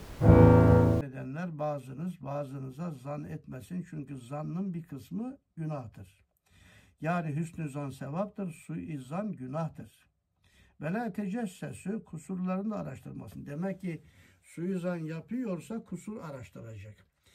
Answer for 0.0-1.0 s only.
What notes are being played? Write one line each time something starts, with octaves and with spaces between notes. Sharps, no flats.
A1 E2